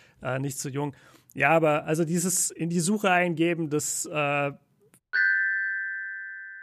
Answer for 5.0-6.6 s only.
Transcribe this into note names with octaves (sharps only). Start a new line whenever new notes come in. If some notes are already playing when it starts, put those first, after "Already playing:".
F#6 G6 A6 B6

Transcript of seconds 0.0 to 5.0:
äh, nicht zu jung. Ja, aber also dieses in die Suche eingeben, das äh,